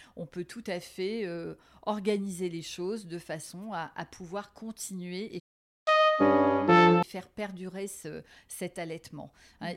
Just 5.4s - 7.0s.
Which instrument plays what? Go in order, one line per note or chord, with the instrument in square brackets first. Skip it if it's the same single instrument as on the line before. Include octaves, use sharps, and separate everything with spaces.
[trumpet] D#5
[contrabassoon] G2 [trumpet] C#4
[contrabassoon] F3 [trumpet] A4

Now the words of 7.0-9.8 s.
faire perdurer cet allaitement. Hein.